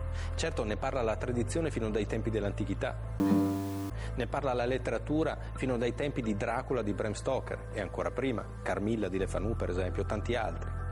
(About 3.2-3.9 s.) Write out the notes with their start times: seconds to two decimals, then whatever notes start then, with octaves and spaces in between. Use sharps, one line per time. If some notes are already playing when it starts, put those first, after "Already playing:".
Already playing: G2
3.31 G2